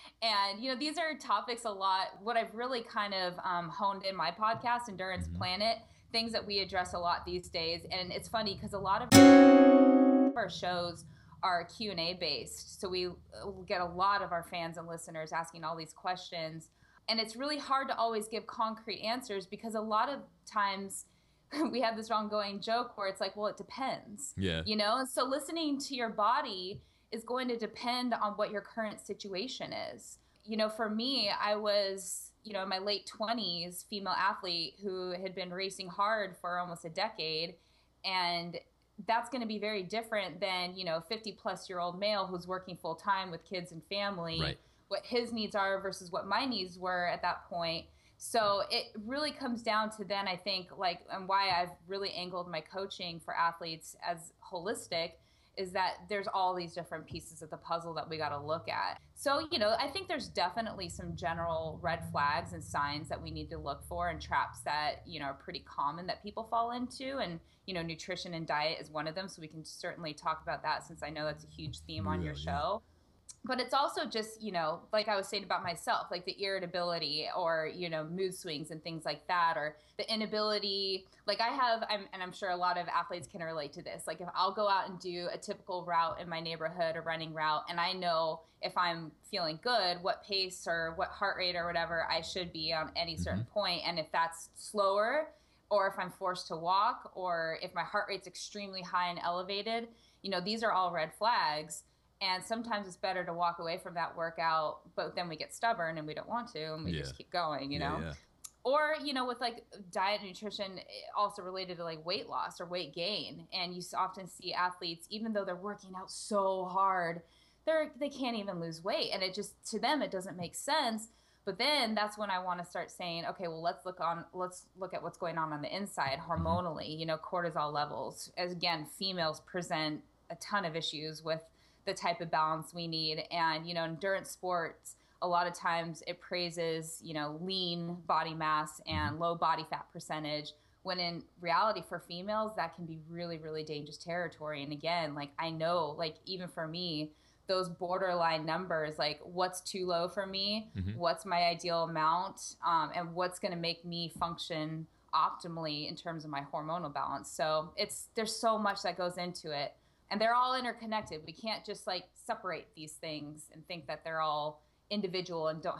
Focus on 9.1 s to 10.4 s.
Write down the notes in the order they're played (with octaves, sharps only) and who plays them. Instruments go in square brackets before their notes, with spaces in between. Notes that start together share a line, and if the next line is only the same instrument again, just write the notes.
[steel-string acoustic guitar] C4 C#4 D#4 F#4 C5 C#5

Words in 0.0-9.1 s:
and you know these are topics a lot what i've really kind of um, honed in my podcast endurance mm-hmm. planet things that we address a lot these days and it's funny because a lot of